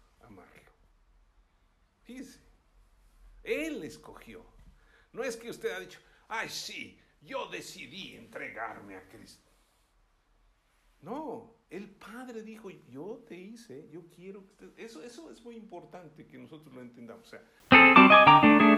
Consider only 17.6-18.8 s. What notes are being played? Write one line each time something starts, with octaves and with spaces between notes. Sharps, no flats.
C4 G#4 A4
G3 C4 F#4 A5 D6
D#5 G#5 D6
D3 G5 A#5 D6
A3 D4
A3 D4 G#4